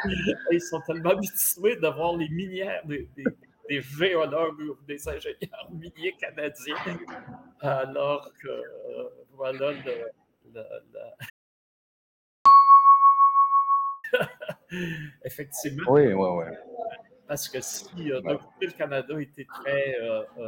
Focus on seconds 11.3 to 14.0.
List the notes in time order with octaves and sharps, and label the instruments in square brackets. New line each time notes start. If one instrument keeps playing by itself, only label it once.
[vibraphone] C#6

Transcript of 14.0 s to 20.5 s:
effectivement. Oui, oui, oui. Parce que si euh, d'un côté, le Canada était très euh,